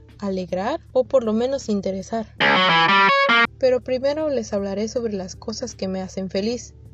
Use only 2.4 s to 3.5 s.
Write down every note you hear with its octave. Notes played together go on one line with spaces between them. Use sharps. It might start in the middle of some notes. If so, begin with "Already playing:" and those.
C#2
F#3
E3
G3
C#5
A#3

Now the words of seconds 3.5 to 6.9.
Pero primero les hablaré sobre las cosas que me hacen feliz.